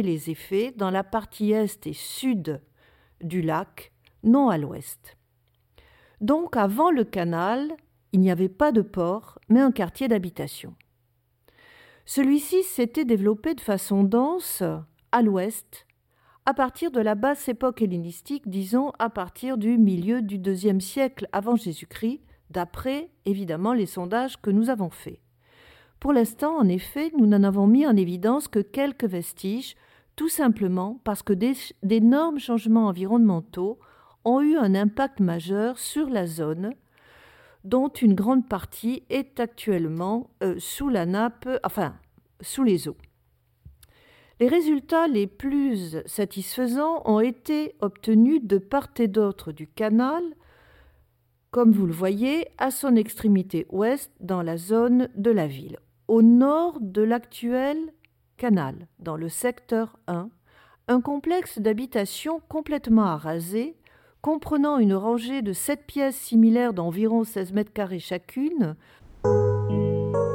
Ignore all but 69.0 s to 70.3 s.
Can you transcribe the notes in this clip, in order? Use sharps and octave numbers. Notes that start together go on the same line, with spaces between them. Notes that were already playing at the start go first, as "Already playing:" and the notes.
G#2 G#4 B4
D#3 G#3
A#4 C#5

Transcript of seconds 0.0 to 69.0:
les effets dans la partie est et sud du lac, non à l'ouest. Donc avant le canal, il n'y avait pas de port, mais un quartier d'habitation. Celui-ci s'était développé de façon dense à l'ouest à partir de la basse époque hellénistique, disons à partir du milieu du deuxième siècle avant Jésus-Christ, d'après évidemment les sondages que nous avons faits. Pour l'instant, en effet, nous n'en avons mis en évidence que quelques vestiges, tout simplement parce que d'énormes changements environnementaux ont eu un impact majeur sur la zone, dont une grande partie est actuellement euh, sous la nappe, enfin sous les eaux. Les résultats les plus satisfaisants ont été obtenus de part et d'autre du canal, comme vous le voyez, à son extrémité ouest dans la zone de la ville, au nord de l'actuel canal, dans le secteur 1, un complexe d'habitation complètement arasé, comprenant une rangée de sept pièces similaires d'environ 16 mètres carrés chacune,